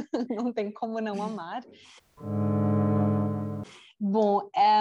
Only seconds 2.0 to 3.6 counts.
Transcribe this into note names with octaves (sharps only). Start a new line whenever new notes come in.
G#2 D3